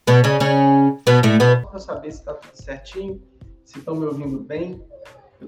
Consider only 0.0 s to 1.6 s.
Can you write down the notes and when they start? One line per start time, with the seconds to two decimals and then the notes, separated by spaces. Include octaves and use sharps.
0.07 B2 B3
0.24 C#3 C#4
0.40 C#3 C#4
1.07 B2 B3
1.23 A2 A3
1.40 B2 B3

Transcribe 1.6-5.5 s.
para saber se está tudo certinho? Se estão me ouvindo bem? Eu